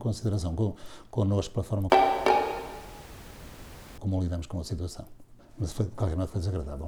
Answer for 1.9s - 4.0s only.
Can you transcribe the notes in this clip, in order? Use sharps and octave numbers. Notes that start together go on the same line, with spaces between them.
A4 E5 G5
A4 A#4 G#5